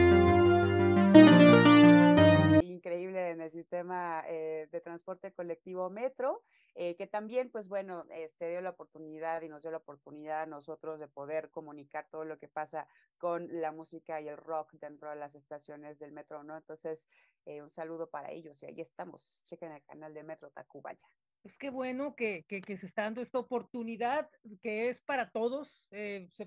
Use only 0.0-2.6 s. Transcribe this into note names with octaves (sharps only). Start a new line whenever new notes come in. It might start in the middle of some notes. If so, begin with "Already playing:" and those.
Already playing: F2 F4 F5
G3
G2
G2
G2
G3
G3
A#2 D#4 D#5
D4 D5
F3
D4 D5
A#2 A#4
A#2 D4 D5
F3
F3
G2 D#4 D#5
D#3